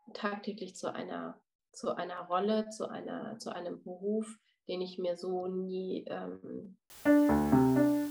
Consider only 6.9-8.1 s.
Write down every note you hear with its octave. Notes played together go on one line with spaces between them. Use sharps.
D4
D2
C3
D4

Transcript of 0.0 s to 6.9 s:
tagtäglich zu einer, zu einer Rolle, zu, einer, zu einem Beruf, den ich mir so nie ähm,